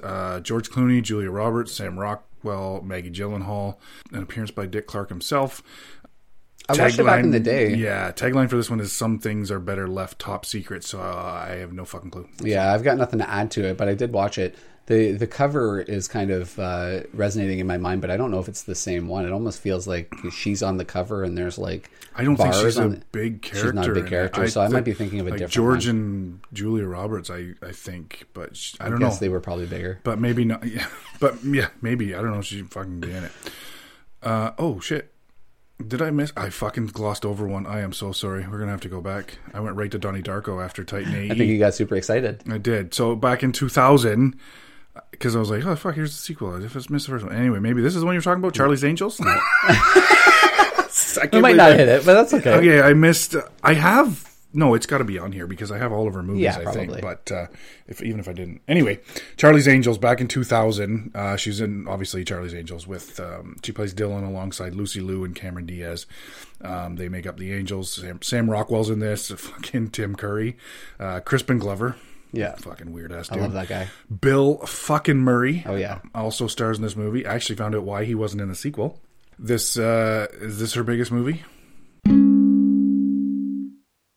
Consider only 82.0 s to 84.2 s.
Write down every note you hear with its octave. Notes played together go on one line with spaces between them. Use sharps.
G#3 C#4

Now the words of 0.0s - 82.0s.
Uh, George Clooney, Julia Roberts, Sam Rockwell, Maggie Gyllenhaal, an appearance by Dick Clark himself. I watched it back in the day. Yeah, tagline for this one is "Some things are better left top secret." So uh, I have no fucking clue. Yeah, I've got nothing to add to it, but I did watch it. the The cover is kind of uh, resonating in my mind, but I don't know if it's the same one. It almost feels like she's on the cover, and there's like I don't think she's a big character. She's not a big character, so I might be thinking of a like different George one. and Julia Roberts. I I think, but sh I I don't guess know. they were probably bigger. but maybe not. Yeah, but yeah, maybe I don't know. if She fucking be in it. Uh, oh shit! Did I miss? I fucking glossed over one. I am so sorry. We're gonna have to go back. I went right to Donnie Darko after Titan AE. I think you got super excited. I did. So back in 2000, because I was like, oh, fuck, here's the sequel. I just missed the first one. Anyway, maybe this is the one you're talking about, Charlie's Angels? I We might not hit it, but that's okay. Okay, I missed. I have. No, it's got to be on here because I have all of her movies. Yeah, I probably. think, but uh, if even if I didn't, anyway, Charlie's Angels back in 2000. Uh, she's in obviously Charlie's Angels with um, she plays Dylan alongside Lucy Liu and Cameron Diaz. Um, they make up the Angels. Sam, Sam Rockwell's in this. Fucking Tim Curry, uh, Crispin Glover. Yeah. fucking weird ass. I Dude. love that guy. Bill fucking Murray. Oh, yeah. also stars in this movie. I actually found out why he wasn't in the sequel. This uh, is this her biggest movie?